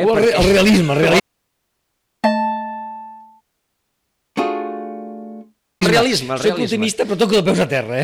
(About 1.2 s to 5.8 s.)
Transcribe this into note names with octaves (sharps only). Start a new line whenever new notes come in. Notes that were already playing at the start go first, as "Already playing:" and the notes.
A3 D#5 A5
A3 D4 F4 F#4 G#4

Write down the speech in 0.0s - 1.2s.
Eh? O el, el realisme, el realisme.